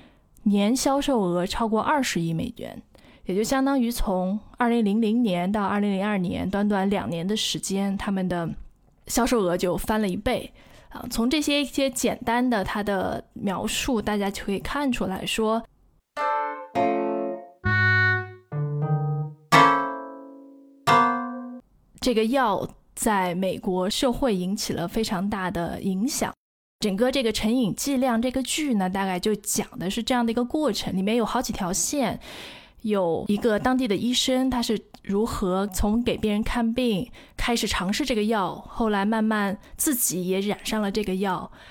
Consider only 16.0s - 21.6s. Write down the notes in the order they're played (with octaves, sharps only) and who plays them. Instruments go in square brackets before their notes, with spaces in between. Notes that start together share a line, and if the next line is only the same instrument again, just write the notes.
[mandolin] D4 A4 C5
[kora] F3 [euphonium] A3 [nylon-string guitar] C#4 [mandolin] A#5
[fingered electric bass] G#2 [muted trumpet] F#4
[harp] D3
D#3
[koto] A#3 C#4 E4 A4 C5 E5
A#3 B3 C5